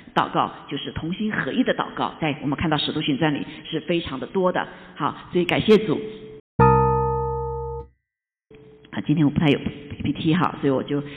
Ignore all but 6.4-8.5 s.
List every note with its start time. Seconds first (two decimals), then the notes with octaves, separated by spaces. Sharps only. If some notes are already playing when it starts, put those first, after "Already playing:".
6.59 C2 A#4 A5 D#6